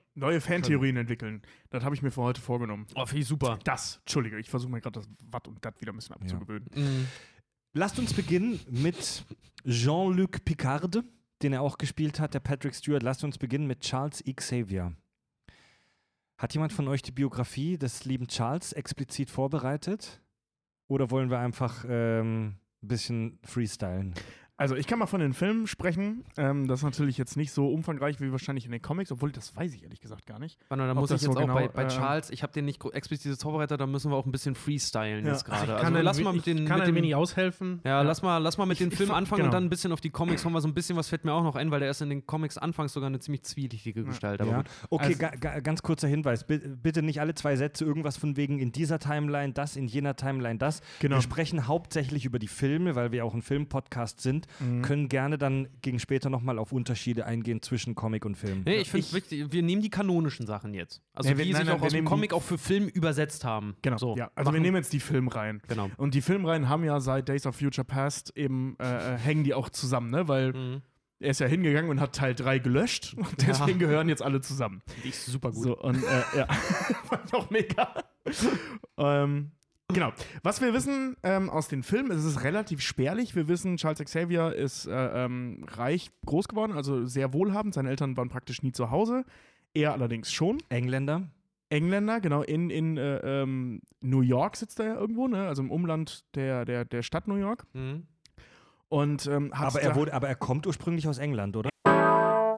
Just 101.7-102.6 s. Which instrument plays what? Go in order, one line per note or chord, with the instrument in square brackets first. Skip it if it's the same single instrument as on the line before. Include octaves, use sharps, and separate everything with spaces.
[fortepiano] E3 G3 C#4 [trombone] A3 [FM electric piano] B5 D#6 G6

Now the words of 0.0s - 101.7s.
Neue Fantheorien entwickeln. Das habe ich mir für heute vorgenommen. Oh, finde ich super. Das, Entschuldige, ich versuche mir gerade das Watt und das wieder ein bisschen abzugewöhnen. Mhm. Lasst uns beginnen mit Jean-Luc Picard, den er auch gespielt hat, der Patrick Stewart. Lasst uns beginnen mit Charles Xavier. Hat jemand von euch die Biografie des lieben Charles explizit vorbereitet? Oder wollen wir einfach ähm, ein bisschen freestylen? Also ich kann mal von den Filmen sprechen. Ähm, das ist natürlich jetzt nicht so umfangreich wie wahrscheinlich in den Comics, obwohl das weiß ich ehrlich gesagt gar nicht. Warte, da muss ich jetzt so auch genau, bei, bei äh, Charles, ich habe den nicht explizit vorbereitet, da müssen wir auch ein bisschen freestylen Ja. jetzt gerade. Also, kann, ein, lass mal mit ich den, kann mit ein dem wenig aushelfen. ja, lass mal, lass mal mit Ich- den ich Film fa- anfangen genau. und dann ein bisschen auf die Comics kommen, weil so ein bisschen was fällt mir auch noch ein, weil der ist in den Comics anfangs sogar eine ziemlich zwielichtige Gestalt. Aber Ja. gut. Okay, Also- ga, ga, ganz kurzer Hinweis. Bi- Bitte nicht alle zwei Sätze irgendwas von wegen in dieser Timeline das, in jener Timeline das. Genau. Wir sprechen hauptsächlich über die Filme, weil wir auch ein Filmpodcast sind. Mhm. Können gerne dann gegen später nochmal auf Unterschiede eingehen zwischen Comic und Film. Nee, ich finde Ich- wichtig, wir nehmen die kanonischen Sachen jetzt. Also Nee, wir- die nein, sich nein, auch wir aus dem Comic die- auch für Film übersetzt haben. Genau. So, ja. Also wir machen- nehmen jetzt die Filmreihen. Genau. Und die Filmreihen haben ja seit Days of Future Past eben, äh, äh, hängen die auch zusammen, ne? Weil Mhm. er ist ja hingegangen und hat Teil 3 gelöscht und deswegen gehören jetzt alle zusammen. Die ist super gut. So, und äh, ja, fand ich auch mega. ähm, genau. Was wir wissen ähm, aus den Filmen, es ist relativ spärlich. Wir wissen, Charles Xavier ist äh, ähm, reich groß geworden, also sehr wohlhabend. Seine Eltern waren praktisch nie zu Hause. Er allerdings schon. Engländer. Engländer, genau, in, in äh, ähm, New York sitzt er ja irgendwo, ne? also im Umland der, der, der Stadt New York. Mhm. Und ähm, Aber da- er, wurde, aber er kommt ursprünglich aus England, oder?